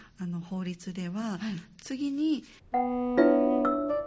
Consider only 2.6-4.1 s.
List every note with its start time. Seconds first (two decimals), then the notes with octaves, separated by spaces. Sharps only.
2.74 B3 F#5 G5
3.18 D4 E4 F4 B4 C#5 E5
3.65 E6
3.89 D5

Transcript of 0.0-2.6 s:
あの法律では、はい、次に